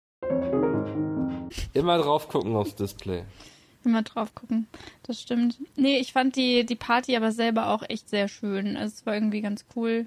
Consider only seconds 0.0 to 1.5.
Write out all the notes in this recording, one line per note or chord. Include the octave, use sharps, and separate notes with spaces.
C5
F2 C#5
C#5
C3 D#3 G#4
A#4
G#2
D#3
F2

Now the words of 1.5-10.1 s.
Immer drauf gucken aufs Display. Immer drauf gucken. Das stimmt. Nee, ich fand die, die Party aber selber auch echt sehr schön. Also es war irgendwie ganz cool.